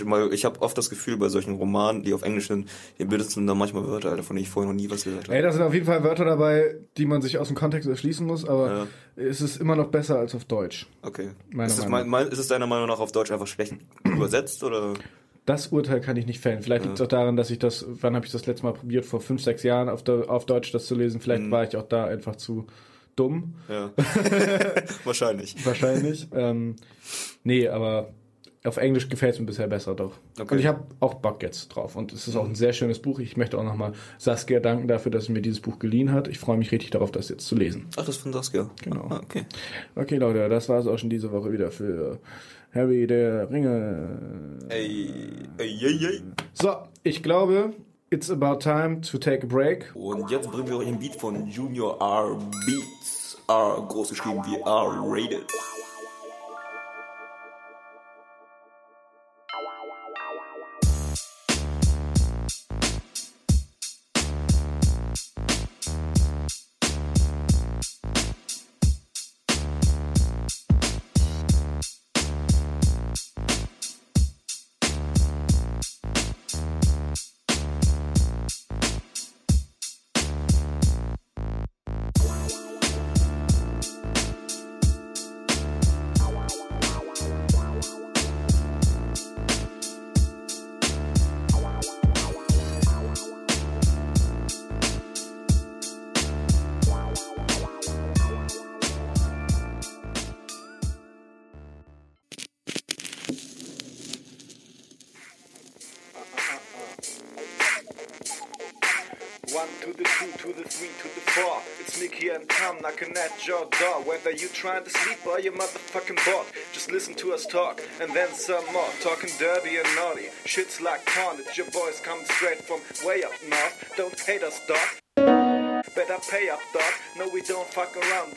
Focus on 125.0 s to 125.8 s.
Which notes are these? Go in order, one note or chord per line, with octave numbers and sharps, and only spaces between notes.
C#4
B3 D#4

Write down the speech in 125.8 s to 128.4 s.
Better pay up, dog. No, we don't fuck around.